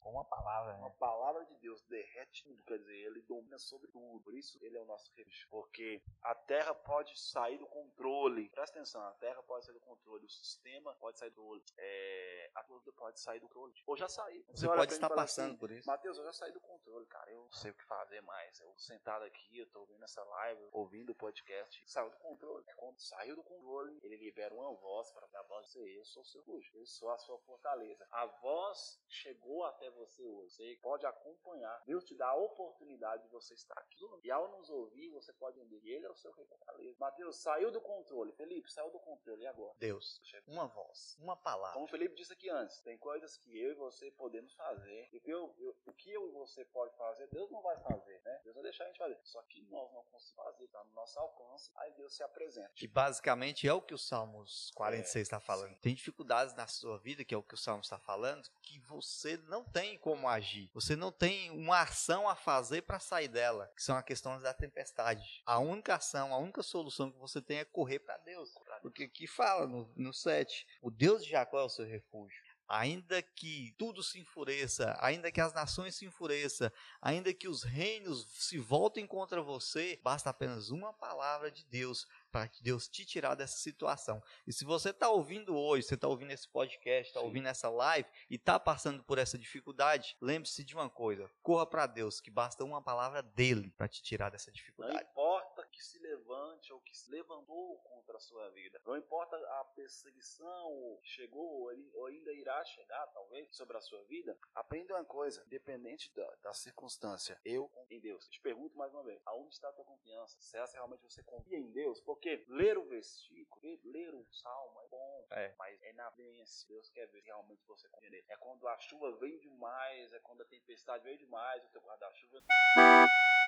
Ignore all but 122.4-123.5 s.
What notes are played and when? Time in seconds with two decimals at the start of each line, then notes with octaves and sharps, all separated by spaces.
122.50 F#5
122.76 B3 E4 G4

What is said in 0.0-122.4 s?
Com uma palavra, Uma né? palavra de Deus derrete tudo. Quer dizer, ele domina sobre tudo. Por isso, ele é o nosso refúgio. Porque a terra pode sair do controle. Presta atenção, a terra pode sair do controle. O sistema pode sair do controle. É, a tudo pode sair do controle. Ou já saí. Você olha pode estar passando assim, por isso. Mateus, eu já saí do controle, cara. Eu não sei o que fazer mais. Eu tô sentado aqui, eu tô ouvindo essa live, ouvindo o podcast. Saiu do controle. É quando saiu do controle, ele libera uma voz para a voz dizer: Eu sou o seu refúgio, eu sou a sua fortaleza. A voz chegou até você hoje. Você pode acompanhar. Deus te dá a oportunidade de você estar aqui. E ao nos ouvir, você pode entender ele é o seu fortaleza. Mateus, saiu do controle. Felipe, saiu do controle. E agora? Deus, uma voz, uma palavra. Como o Felipe disse aqui antes, tem coisas que eu e você podemos fazer. E o que eu, eu- o que eu e você pode fazer, Deus não vai fazer, né? Deus deixar a gente fazer. Só que nós não conseguimos fazer, tá no nosso alcance. Aí Deus se apresenta. Que basicamente é o que o Salmos 46 É, está falando. Tem dificuldades na sua vida, que é o que o Salmo está falando, que você não tem como agir. Você não tem uma ação a fazer para sair dela, que são as questões da tempestade. A única ação, a única solução que você tem é correr para Deus. Porque aqui fala no, no 7, o Deus de Jacó é o seu refúgio. Ainda que tudo se enfureça, ainda que as nações se enfureçam, ainda que os reinos se voltem contra você, basta apenas uma palavra de Deus para que Deus te tirar dessa situação. E se você está ouvindo hoje, você está ouvindo esse podcast, está ouvindo essa live e está passando por essa dificuldade, lembre-se de uma coisa: corra para Deus, que basta uma palavra dele para te tirar dessa Não dificuldade. importa que se levante ou que se levantou contra a sua vida. Não importa a perseguição ou que chegou ou ainda irá chegar, talvez, sobre a sua vida. Aprenda uma coisa, independente da, da circunstância. Eu confio em Deus. Eu te pergunto mais uma vez, aonde está a tua confiança? Será que realmente você confia em Deus? Porque ler o versículo, ler- o salmo é bom, É. mas é na vivência. Deus quer ver realmente você nele. É quando a chuva vem demais, é quando a tempestade vem demais, o teu guarda-chuva